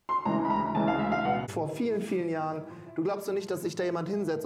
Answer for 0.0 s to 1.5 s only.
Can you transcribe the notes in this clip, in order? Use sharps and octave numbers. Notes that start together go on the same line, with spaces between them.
C6
D2 C#3 E3 G#3 A#5
B5
A#5
D2 C#3 E3 G#3 A5
F5
E5
F5
B2 G#3 B3 F#5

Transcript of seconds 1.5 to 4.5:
vor vielen, vielen Jahren. Du glaubst doch nicht, dass sich da jemand hinsetzt